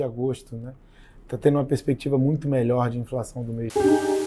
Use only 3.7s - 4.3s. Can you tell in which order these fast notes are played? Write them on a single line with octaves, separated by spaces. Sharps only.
G#4 G4 D4 D#4